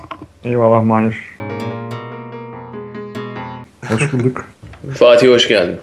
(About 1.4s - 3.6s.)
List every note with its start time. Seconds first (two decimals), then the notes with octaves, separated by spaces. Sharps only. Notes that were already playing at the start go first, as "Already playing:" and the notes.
Already playing: G#2 B2 C#4
1.50 A#3
1.60 A#2
1.70 A#3
1.91 B2 A#3
2.12 A#3
2.32 A#3
2.52 F2
2.73 G#3
2.95 G#3
3.15 B2 G#3
3.36 F2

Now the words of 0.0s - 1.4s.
Eyvallah Mahir.